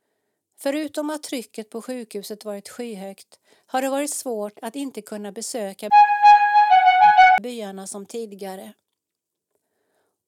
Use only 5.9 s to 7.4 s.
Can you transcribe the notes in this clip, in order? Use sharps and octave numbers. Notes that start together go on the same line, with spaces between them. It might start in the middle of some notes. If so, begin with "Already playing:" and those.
G#5
G#5
G#5
F#5
F#5
G#5
F#5